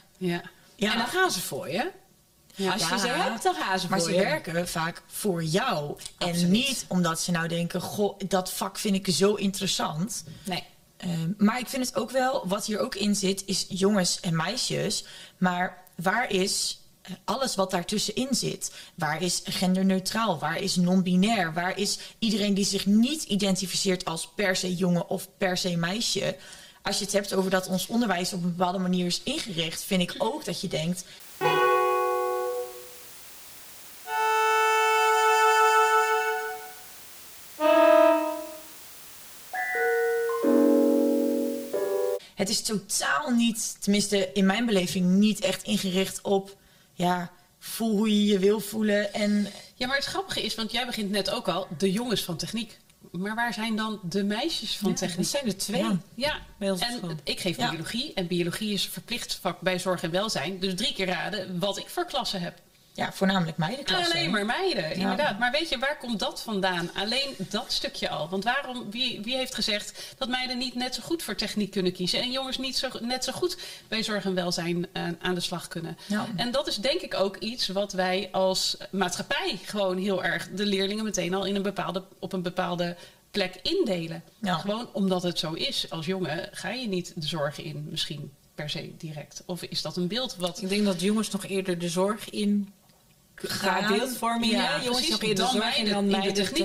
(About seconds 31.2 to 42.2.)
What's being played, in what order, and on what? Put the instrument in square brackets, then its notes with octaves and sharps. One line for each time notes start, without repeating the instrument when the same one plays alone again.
[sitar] F#4 G#4 B4
[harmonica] A4 F#5
D#4 E4
[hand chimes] F#5 G#6 A6 B6
A#4 F#6 A#6
C6
B3 D4 E4 G#4 A#4 C#5
G4 G#4 B4 D5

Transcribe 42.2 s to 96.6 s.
het is totaal niet, tenminste in mijn beleving, niet echt ingericht op ja, voel hoe je je wil voelen en ja, maar het grappige is, want jij begint net ook al, de jongens van techniek. Maar waar zijn dan de meisjes van Ja, techniek? dat zijn er twee. Ja. Ja, Bij ons en school. ik geef biologie. En biologie is een verplicht vak bij zorg en welzijn. Dus drie keer raden wat ik voor klassen heb. Ja, voornamelijk meidenklassen. Alleen maar meiden, inderdaad. Maar weet je, waar komt dat vandaan? Alleen dat stukje al. Want waarom, wie, wie heeft gezegd dat meiden niet net zo goed voor techniek kunnen kiezen en jongens niet zo, net zo goed bij zorg en welzijn uh, aan de slag kunnen? Ja. En dat is denk ik ook iets wat wij als maatschappij gewoon heel erg de leerlingen meteen al in een bepaalde, op een bepaalde plek indelen. Ja. Gewoon omdat het zo is. Als jongen ga je niet de zorg in, misschien per se direct. Of is dat een beeld wat. Ik denk dat jongens nog eerder de zorg in Gaan. beeldvorming. Ja, Ja, jongens Dan zorg in meiden dan in de techniek.